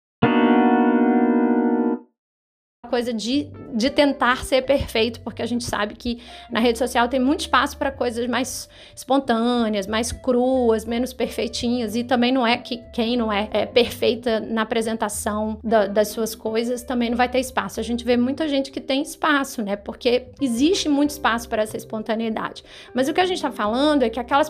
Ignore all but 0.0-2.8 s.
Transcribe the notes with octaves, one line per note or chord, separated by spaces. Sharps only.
A#3 B3 D4 D#4 F#4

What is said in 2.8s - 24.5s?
coisa de, de tentar ser perfeito, porque a gente sabe que na rede social tem muito espaço para coisas mais espontâneas, mais cruas, menos perfeitinhas, e também não é que quem não é, é perfeita na apresentação da, das suas coisas também não vai ter espaço. A gente vê muita gente que tem espaço, né? Porque existe muito espaço para essa espontaneidade. Mas o que a gente está falando é que aquelas